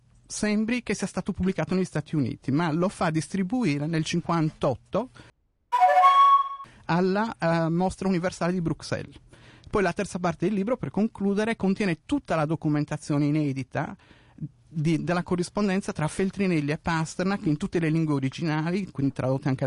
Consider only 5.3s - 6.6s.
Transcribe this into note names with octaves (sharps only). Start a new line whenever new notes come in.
B5
F#5
D5
F#5
C#6